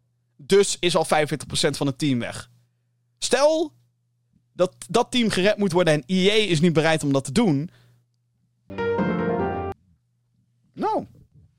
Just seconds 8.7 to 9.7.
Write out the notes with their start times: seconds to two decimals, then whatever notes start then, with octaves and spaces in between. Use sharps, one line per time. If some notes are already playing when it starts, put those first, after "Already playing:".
Already playing: G2
8.78 A#4
8.98 D3 F3 A3 C5
9.10 A4
9.19 A#4
9.29 F4
9.39 F2 G4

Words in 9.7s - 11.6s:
Nou,